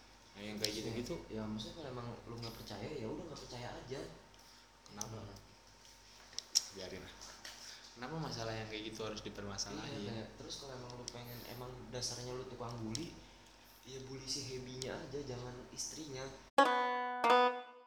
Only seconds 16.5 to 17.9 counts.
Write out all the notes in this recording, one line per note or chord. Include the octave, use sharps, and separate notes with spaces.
C#4
B3
A#3
B3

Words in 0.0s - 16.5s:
Nah yang kayak gitu gitu ya maksudnya kalau emang lu nggak percaya ya udah nggak percaya aja. Kenapa? Biarin lah kenapa masalah yang kayak gitu harus Iya, dipermasalahin kayak, terus kalau emang lu pengen emang dasarnya lu tukang bully ya bully si Happy-nya aja jangan istrinya.